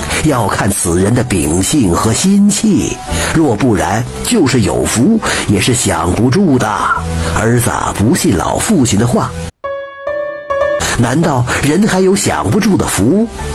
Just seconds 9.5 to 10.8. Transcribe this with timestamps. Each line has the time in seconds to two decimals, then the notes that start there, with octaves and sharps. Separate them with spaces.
9.64 C#5
10.07 D5
10.50 C#5
10.61 D5